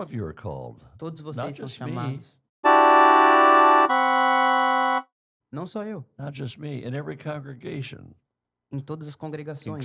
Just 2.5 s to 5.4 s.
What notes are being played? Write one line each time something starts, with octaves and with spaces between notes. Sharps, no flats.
D4 E4 F#4 G4 D5 A5
C4 F#5 B5 C#6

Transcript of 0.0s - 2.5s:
of you are called. Todos Not vocês são just me. chamados.